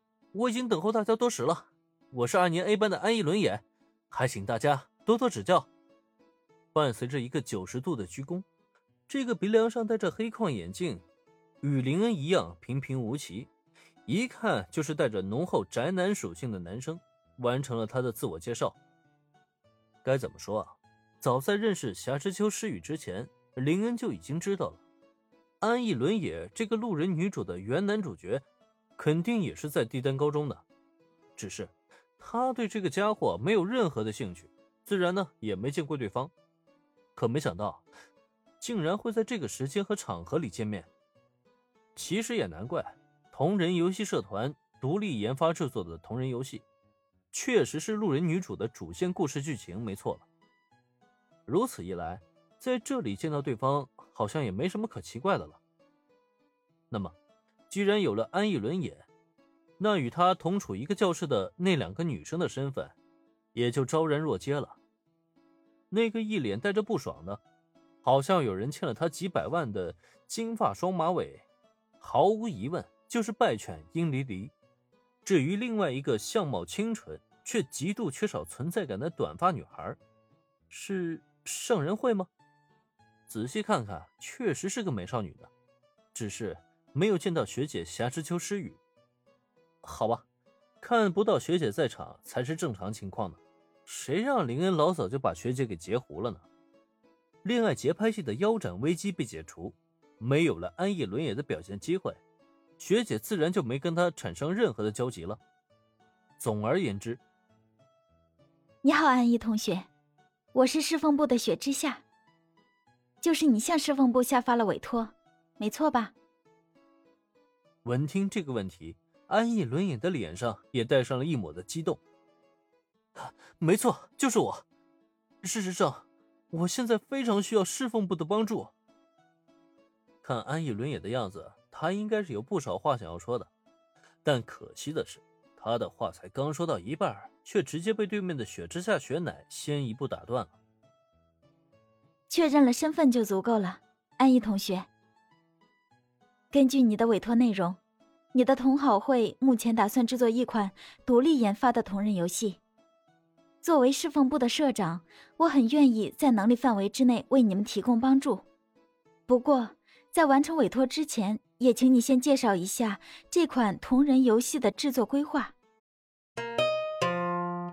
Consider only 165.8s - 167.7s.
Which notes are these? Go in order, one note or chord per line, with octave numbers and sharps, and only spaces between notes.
A#3
D#5
F3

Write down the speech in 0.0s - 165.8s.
我已经等候大家多时了。我是二年 A 班的安逸轮眼，还请大家多多指教。伴随着一个九十度的鞠躬，这个鼻梁上戴着黑框眼镜，与林恩一样平平无奇。一看就是带着浓厚宅男属性的男生，完成了他的自我介绍。该怎么说啊？早在认识霞之秋诗雨之前，林恩就已经知道了，安逸伦也这个路人女主的原男主角，肯定也是在帝丹高中的。只是他对这个家伙没有任何的兴趣，自然呢也没见过对方。可没想到，竟然会在这个时间和场合里见面。其实也难怪。同人游戏社团独立研发制作的同人游戏，确实是路人女主的主线故事剧情，没错了。如此一来，在这里见到对方，好像也没什么可奇怪的了。那么，既然有了安逸轮眼，那与他同处一个教室的那两个女生的身份，也就昭然若揭了。那个一脸带着不爽的，好像有人欠了他几百万的金发双马尾，毫无疑问。就是败犬殷离离。至于另外一个相貌清纯却极度缺少存在感的短发女孩，是圣人会吗？仔细看看，确实是个美少女的，只是没有见到学姐霞之秋诗雨。好吧，看不到学姐在场才是正常情况呢。谁让林恩老早就把学姐给截胡了呢？恋爱节拍器的腰斩危机被解除，没有了安逸轮也的表现机会。学姐自然就没跟他产生任何的交集了。总而言之，你好，安逸同学，我是侍奉部的雪之下，就是你向侍奉部下发了委托，没错吧？闻听这个问题，安逸轮眼的脸上也带上了一抹的激动。没错，就是我。事实上，我现在非常需要侍奉部的帮助。看安逸轮眼的样子。他应该是有不少话想要说的，但可惜的是，他的话才刚说到一半，却直接被对面的雪之下雪乃先一步打断了。确认了身份就足够了，安逸同学。根据你的委托内容，你的同好会目前打算制作一款独立研发的同人游戏。作为侍奉部的社长，我很愿意在能力范围之内为你们提供帮助。不过，在完成委托之前，也请你先介绍一下这款同人游戏的制作规划，